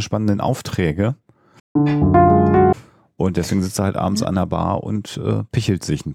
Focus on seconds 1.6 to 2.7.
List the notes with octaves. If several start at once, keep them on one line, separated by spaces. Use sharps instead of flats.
D3
F#2
F4
G#3
F#4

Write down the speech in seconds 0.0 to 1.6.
spannenden Aufträge.